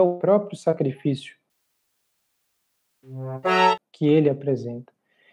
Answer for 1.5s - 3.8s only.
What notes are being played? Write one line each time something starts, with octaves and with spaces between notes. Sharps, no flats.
C3
F#3 A4 E5 A#5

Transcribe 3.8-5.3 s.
que ele apresenta,